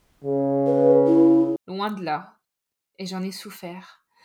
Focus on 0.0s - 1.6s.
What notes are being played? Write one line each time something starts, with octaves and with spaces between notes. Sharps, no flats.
C#3
B4
E4